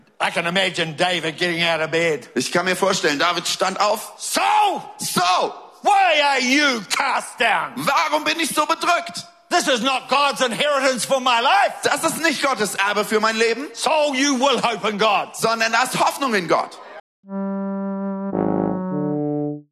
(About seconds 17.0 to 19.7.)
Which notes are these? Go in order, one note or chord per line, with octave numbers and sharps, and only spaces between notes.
G3
G#1 F#3
D3